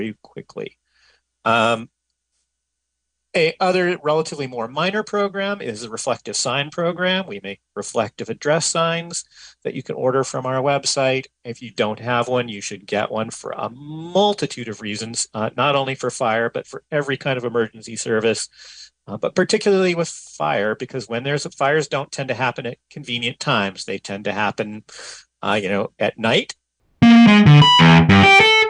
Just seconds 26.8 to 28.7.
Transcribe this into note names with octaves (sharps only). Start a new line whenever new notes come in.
A#3
G#3
D3
B5
E2
G2
G4
A4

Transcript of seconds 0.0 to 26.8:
you quickly. Um, a other relatively more minor program is the reflective sign program. We make reflective address signs that you can order from our website. If you don't have one, you should get one for a multitude of reasons, uh, not only for fire, but for every kind of emergency service. Uh, but particularly with fire, because when there's fires don't tend to happen at convenient times. They tend to happen, uh, you know, at night